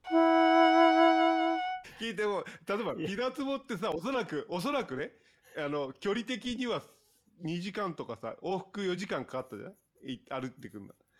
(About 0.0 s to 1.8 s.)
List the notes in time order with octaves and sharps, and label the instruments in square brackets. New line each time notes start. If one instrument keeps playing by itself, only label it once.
[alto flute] E4 [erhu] F#5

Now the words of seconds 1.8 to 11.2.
聞いても、例えばピラツボってさ、おそらく、おそらくね、あの、距離的には 2時間とかさ、往復4時間かかったじゃん？い歩ってくんだ。